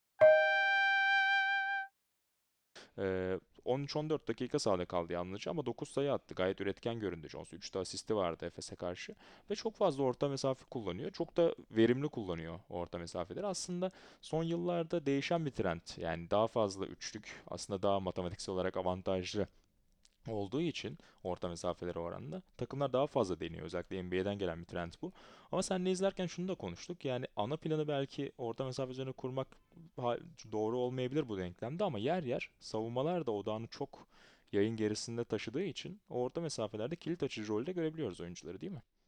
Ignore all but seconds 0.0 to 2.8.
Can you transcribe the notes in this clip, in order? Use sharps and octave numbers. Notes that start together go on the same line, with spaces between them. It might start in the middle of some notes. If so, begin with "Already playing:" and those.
D#5 G5